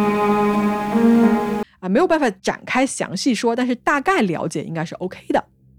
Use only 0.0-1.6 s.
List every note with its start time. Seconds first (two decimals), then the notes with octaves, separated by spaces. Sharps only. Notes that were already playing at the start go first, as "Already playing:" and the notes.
Already playing: G#3
0.59 G#3
0.92 A#3
1.23 G#3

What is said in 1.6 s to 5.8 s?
啊，没有办法展开详细说，但是大概了解应该是 OK 的。